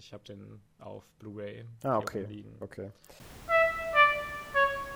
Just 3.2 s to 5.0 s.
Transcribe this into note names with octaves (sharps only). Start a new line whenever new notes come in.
E5
D5
C#5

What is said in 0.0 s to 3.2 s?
Ich habe den auf Blu-ray Ah, okay. Okay.